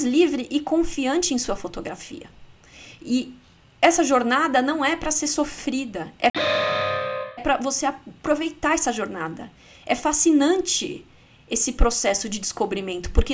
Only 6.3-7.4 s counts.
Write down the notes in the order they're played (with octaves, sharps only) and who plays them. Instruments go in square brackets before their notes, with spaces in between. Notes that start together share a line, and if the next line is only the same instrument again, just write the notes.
[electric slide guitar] E4 F4 C5 D5 D#5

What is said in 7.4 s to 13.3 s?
para você aproveitar essa jornada. É fascinante esse processo de descobrimento, porque